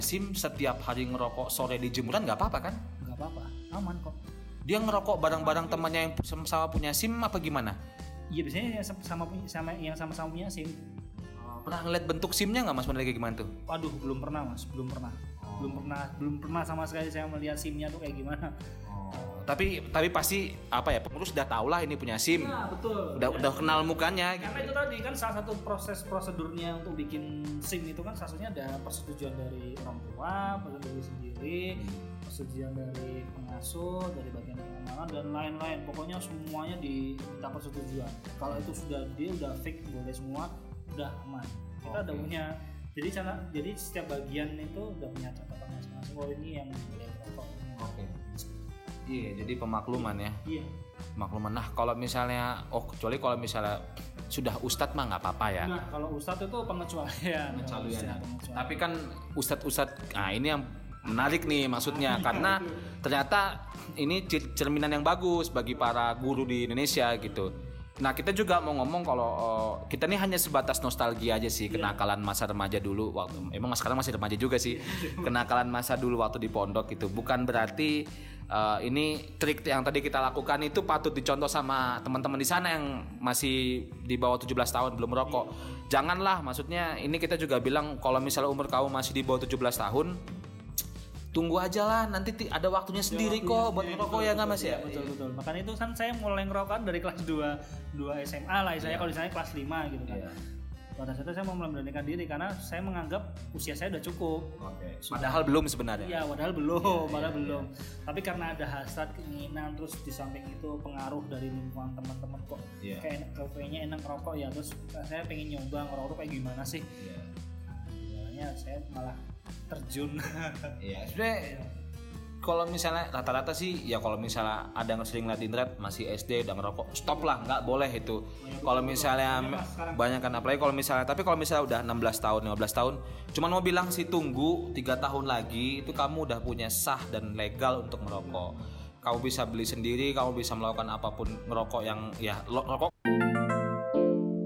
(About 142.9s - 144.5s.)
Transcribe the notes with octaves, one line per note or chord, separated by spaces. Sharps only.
A#2 F3 A3 G5 A#5
F5 A5
D5 F5
C5 E5
F3 A3 D4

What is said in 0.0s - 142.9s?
SIM, setiap hari ngerokok sore di jemuran nggak apa-apa kan? nggak apa-apa. Aman kok. Dia ngerokok bareng-bareng temannya yang sama-sama punya SIM apa gimana? iya biasanya yang sama punya sama yang sama-sama punya sim. Pernah ngeliat bentuk SIM-nya nggak mas? Kayak gimana tuh? waduh belum pernah mas. Belum pernah. Belum pernah belum pernah sama sekali saya melihat simnya tuh kayak gimana Tapi tapi pasti apa ya pengurus udah tau lah ini punya SIM. nah betul Udah udah kenal mukanya gitu. karena itu tadi kan salah satu proses prosedurnya untuk bikin SIM itu kan salah satunya ada persetujuan dari orang tua, persetujuan sendiri, persetujuan dari pengasuh, dari bagian pengamanan dan lain-lain. Pokoknya semuanya diminta persetujuan. Kalau itu sudah dia udah fix boleh semua, udah aman. Kita udah Oke. punya jadi cara jadi setiap bagian itu udah punya catatan masing-masing. Oh ini yang boleh merokok. Oke. Iya, jadi pemakluman ya. Iya. Pemakluman. Nah, kalau misalnya oh kecuali kalau misalnya sudah ustadz mah nggak apa-apa ya. Nah kalau ustadz itu pengecualian. Pengecualian. Iya, pengecualian. Tapi kan ustadz-ustadz, nah ini yang menarik nih maksudnya karena ternyata ini cer- cerminan yang bagus bagi para guru di Indonesia gitu. Nah kita juga mau ngomong kalau eh, kita ini hanya sebatas nostalgia aja sih kenakalan masa remaja dulu waktu emang sekarang masih remaja juga sih kenakalan masa dulu waktu di pondok gitu. Bukan berarti eh, ini trik yang tadi kita lakukan itu patut dicontoh sama teman-teman di sana yang masih di bawah 17 tahun belum merokok janganlah maksudnya ini kita juga bilang kalau misalnya umur kamu masih di bawah 17 tahun tunggu aja lah nanti ti- ada waktunya sendiri kok buat ngerokok ya nggak mas? ya betul betul. Makanya itu kan saya mulai ngerokok dari kelas 2 2 SMA lah saya kalau di sana kelas 5 gitu kan. Iya. pada saat itu saya mau memberanikan diri karena saya menganggap usia saya udah cukup. Padahal belum sebenarnya. Iya, padahal belum, padahal belum. Tapi karena ada hasrat, keinginan, terus di samping itu pengaruh dari lingkungan teman-teman kok, Iya. kayak kayaknya enak ngerokok ya, terus saya pengen nyoba ngerokok kayak gimana sih? Nah, saya malah terjun. Iya, sebenarnya kalau misalnya rata-rata sih ya kalau misalnya ada yang sering lihat di internet masih SD udah ngerokok stop lah nggak boleh itu. Kalau misalnya banyak kan apalagi kalau misalnya tapi kalau misalnya udah 16 tahun 15 tahun cuman mau bilang sih tunggu tiga tahun lagi itu kamu udah punya sah dan legal untuk merokok kamu bisa beli sendiri, kamu bisa melakukan apa pun ngerokok yang ya rokok